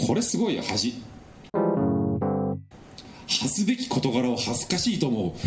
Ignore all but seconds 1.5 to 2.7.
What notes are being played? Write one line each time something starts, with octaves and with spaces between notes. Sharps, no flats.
E3 F3 G3 G#3
F#2 A2 C#3
G2 D3 C4